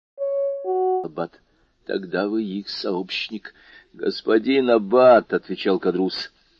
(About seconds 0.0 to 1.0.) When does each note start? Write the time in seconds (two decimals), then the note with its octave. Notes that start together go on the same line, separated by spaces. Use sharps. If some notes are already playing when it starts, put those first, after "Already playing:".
0.19 C#5
0.65 F#4